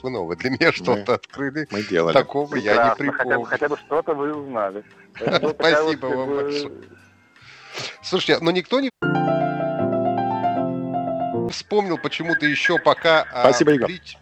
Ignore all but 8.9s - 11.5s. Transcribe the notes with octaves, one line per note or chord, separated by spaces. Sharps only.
D3 F3 C4 F6
G5
E5
F5
E5
A#2 G3 C4 E5
E5
F5
G5
A5
F5
C3 F3 C4 E5
F5
E5
F5
A#2 F3 A#3